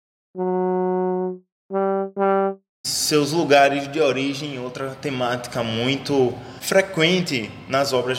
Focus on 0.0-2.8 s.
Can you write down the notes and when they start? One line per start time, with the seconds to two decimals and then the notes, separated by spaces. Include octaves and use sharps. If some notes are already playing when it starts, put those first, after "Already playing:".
0.37 F#3
1.72 G3
2.16 G3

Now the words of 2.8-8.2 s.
seus lugares de origem, outra temática muito frequente nas obras